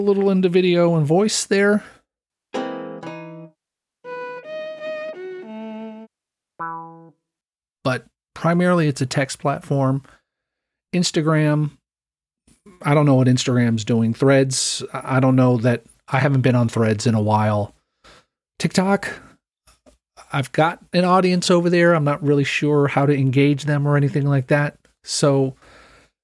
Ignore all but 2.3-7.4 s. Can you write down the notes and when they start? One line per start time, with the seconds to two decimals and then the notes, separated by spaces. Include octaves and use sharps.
2.54 E3 G#3 A#3 C4 E4 G#4
3.03 E3 D#4
4.06 B4
4.46 D#5
4.81 D#5
5.16 F#4
5.46 A3
6.59 E3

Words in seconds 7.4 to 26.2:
but primarily it's a text platform. Instagram, I don't know what Instagram's doing. Threads, I don't know that I haven't been on Threads in a while. TikTok, I've got an audience over there. I'm not really sure how to engage them or anything like that. So